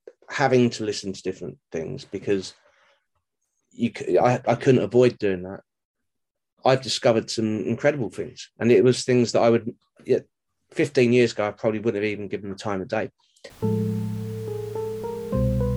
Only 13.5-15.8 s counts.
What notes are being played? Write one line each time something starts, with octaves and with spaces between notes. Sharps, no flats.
A2 F3 G#3 A4
G#4
A4
A#4
C2 B2 G3 C5
B4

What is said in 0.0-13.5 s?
having to listen to different things because you I, I couldn't avoid doing that. I've discovered some incredible things, and it was things that I would. Yeah, 15 years ago, I probably wouldn't have even given the time of day.